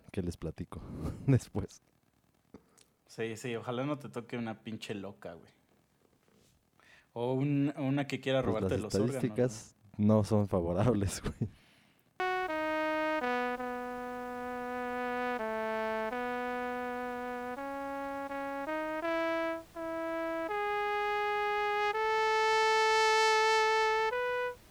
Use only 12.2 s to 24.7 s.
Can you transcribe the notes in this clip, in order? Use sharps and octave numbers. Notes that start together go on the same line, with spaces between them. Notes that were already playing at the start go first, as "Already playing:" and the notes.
Already playing: F#4
D#4
B3
B3
A3
B3
C#4
C#4
D#4
E4
E4
G#4
A4
B4